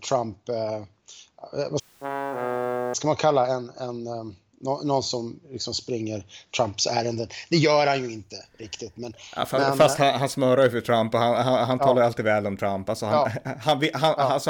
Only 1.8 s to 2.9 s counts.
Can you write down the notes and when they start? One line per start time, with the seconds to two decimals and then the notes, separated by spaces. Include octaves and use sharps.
2.02 C#3
2.33 B2